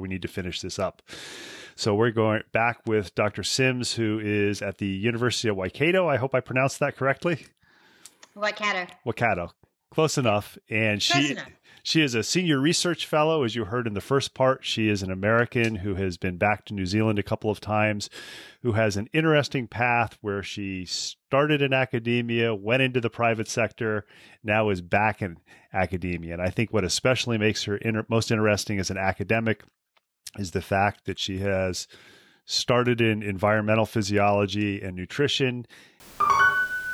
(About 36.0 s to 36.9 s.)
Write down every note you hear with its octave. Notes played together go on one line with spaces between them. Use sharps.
D6
C#6
F#6